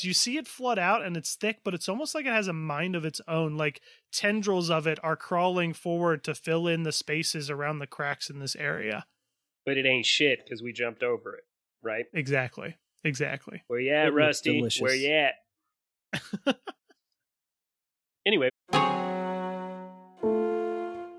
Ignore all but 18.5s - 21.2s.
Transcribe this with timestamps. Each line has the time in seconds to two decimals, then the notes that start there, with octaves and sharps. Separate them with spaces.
18.73 F#3 C4 G#4 C#5
20.23 A3 F4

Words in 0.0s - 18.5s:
you see it flood out and it's thick, but it's almost like it has a mind of its own. Like tendrils of it are crawling forward to fill in the spaces around the cracks in this area. But it ain't shit because we jumped over it, right? Exactly. Exactly. Where you at, It Rusty? Where you at? anyway,